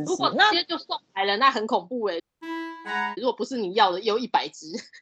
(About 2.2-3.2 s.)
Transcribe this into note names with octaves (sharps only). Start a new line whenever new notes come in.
E4
G#3 F#5 A#5 B5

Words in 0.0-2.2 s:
如果直接就送来了，那，很恐怖哎、欸！